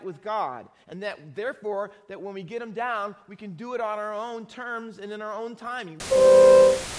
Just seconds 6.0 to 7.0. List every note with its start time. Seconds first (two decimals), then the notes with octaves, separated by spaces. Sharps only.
6.12 E2 G3 B4 C5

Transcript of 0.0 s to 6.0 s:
with God. And that therefore, that when we get them down, we can do it on our own terms and in our own timing.